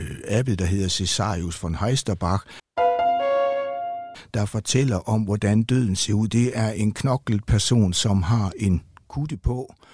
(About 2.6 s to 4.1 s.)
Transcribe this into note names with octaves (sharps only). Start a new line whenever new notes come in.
B4 F5
F5
C#5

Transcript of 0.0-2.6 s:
abbed, der hedder Cesarius von Heisterbach,